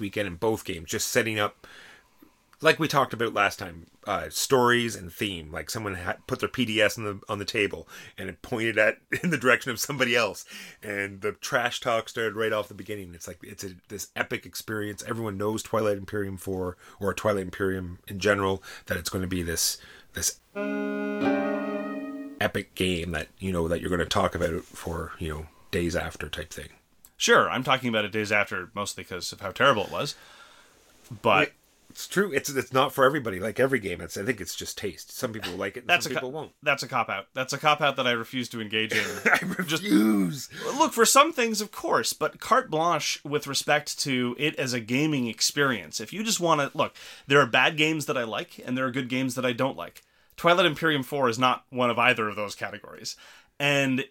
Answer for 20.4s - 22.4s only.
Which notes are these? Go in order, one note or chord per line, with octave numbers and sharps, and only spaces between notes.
G#3 C#4
A3 C#4 D4 G4 D#5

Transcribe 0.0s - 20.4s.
weekend in both games, just setting up like we talked about last time, uh, stories and theme. Like someone had put their PDS on the on the table and it pointed at in the direction of somebody else, and the trash talk started right off the beginning. It's like it's a this epic experience. Everyone knows Twilight Imperium for or Twilight Imperium in general that it's going to be this this